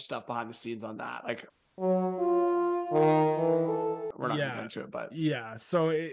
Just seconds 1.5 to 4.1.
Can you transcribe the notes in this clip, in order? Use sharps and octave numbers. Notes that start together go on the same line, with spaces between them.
F#3
F4
D#3
E3
A4